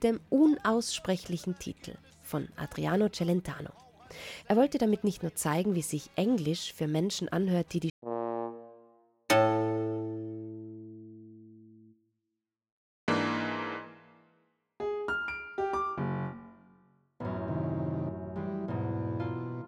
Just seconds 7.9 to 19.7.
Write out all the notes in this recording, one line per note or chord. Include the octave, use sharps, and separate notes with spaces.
A#2
A2 A4
G#2 E3 A#3 D4
G#4
F6
D7
G4
D6
F#1
A1 F#2 B3
C3 D#3
E3 G3 G#3
E2 G#2 B2
A#3 F4 A4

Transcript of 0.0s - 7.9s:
dem unaussprechlichen Titel von Adriano Celentano. Er wollte damit nicht nur zeigen, wie sich Englisch für Menschen anhört, die die